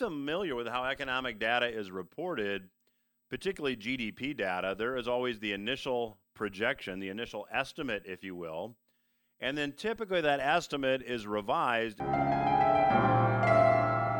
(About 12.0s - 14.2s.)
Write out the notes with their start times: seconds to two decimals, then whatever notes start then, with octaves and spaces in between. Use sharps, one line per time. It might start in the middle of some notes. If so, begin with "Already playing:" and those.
Already playing: C#2 C#3 F3 G#3 G5
12.13 F5
12.32 G#5
12.47 G5
12.61 E5
12.75 G5
12.90 C2 A#2 G3 C4 G5
13.43 F5
13.47 E5